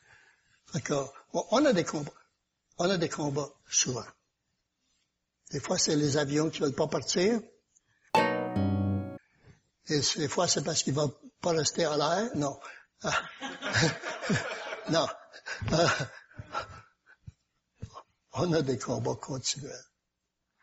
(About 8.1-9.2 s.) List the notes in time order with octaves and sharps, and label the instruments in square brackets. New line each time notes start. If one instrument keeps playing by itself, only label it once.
[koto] B2 F#3 D#4 [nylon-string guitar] A#3 A#4 B4 [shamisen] A5
[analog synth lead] G2 [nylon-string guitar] C#4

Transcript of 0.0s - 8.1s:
Fait que, on a des combats. On a des combats, souvent. Des fois, c'est les avions qui veulent pas partir.